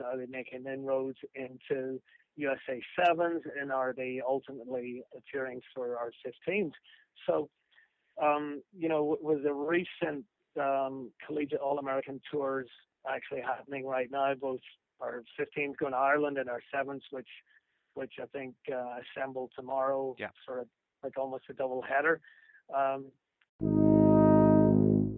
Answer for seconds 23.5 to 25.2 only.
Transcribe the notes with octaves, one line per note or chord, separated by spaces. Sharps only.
G#1 D#4